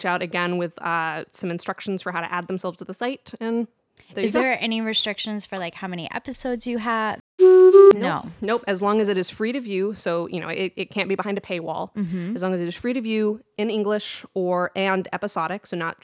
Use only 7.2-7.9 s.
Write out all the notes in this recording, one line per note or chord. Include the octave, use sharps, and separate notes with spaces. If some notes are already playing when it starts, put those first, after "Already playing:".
F#4
G4